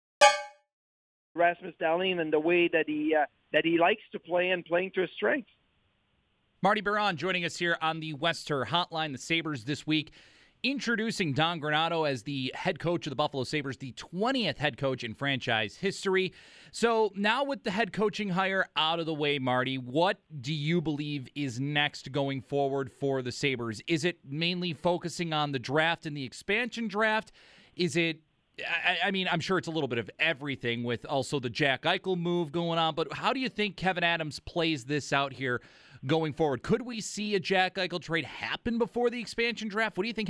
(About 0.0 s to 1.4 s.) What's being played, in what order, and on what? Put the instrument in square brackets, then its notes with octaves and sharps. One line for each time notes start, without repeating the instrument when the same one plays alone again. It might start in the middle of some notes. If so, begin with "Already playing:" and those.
[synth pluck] D5 G#5 G6 C#7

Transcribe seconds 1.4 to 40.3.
Rasmus Dahlin and the way that he uh, that he likes to play and playing to his strengths. Marty Biron joining us here on the Wester Hotline. The Sabres this week introducing Don Granato as the head coach of the Buffalo Sabres, the 20th head coach in franchise history. So now with the head coaching hire out of the way, Marty, what do you believe is next going forward for the Sabres? Is it mainly focusing on the draft and the expansion draft? Is it I, I, mean, I'm sure it's a little bit of everything with also the Jack Eichel move going on, but how do you think Kevyn Adams plays this out here going forward? Could we see a Jack Eichel trade happen before the expansion draft? What do you think